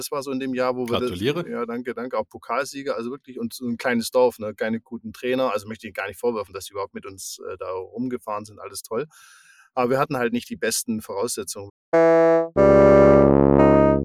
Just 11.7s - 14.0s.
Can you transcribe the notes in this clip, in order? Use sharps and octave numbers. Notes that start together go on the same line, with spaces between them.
E3
C#2 G3
D#4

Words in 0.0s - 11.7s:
das war so in dem Jahr, wo wir Gratuliere. Das, ja, danke, danke, auch Pokalsieger, also wirklich und so ein kleines Dorf, ne, keine guten Trainer, also möchte ich gar nicht vorwerfen, dass die überhaupt mit uns äh, da rumgefahren sind, alles toll. Aber wir hatten halt nicht die besten Voraussetzungen.